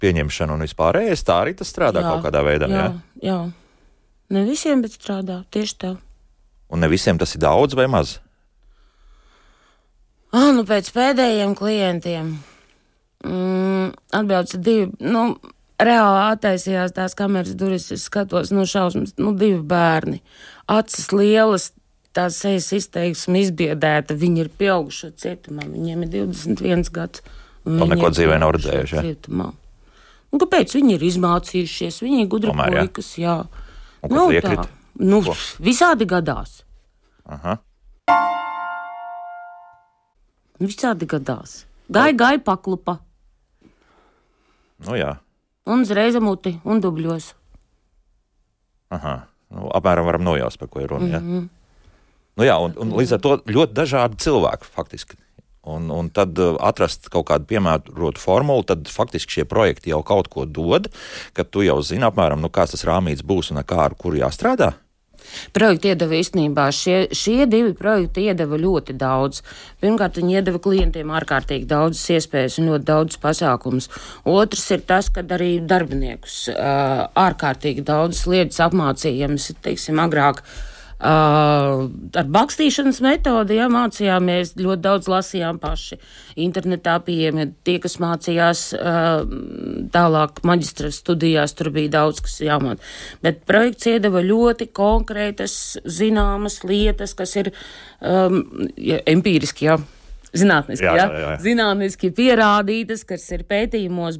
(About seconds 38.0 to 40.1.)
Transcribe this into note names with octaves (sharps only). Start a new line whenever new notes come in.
F5 A5 A#5 C6 C#6